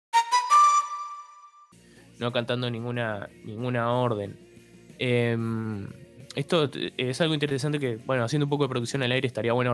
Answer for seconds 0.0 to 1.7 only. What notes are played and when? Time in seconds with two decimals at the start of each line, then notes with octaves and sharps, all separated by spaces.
0.14 A#5
0.32 B5
0.50 D6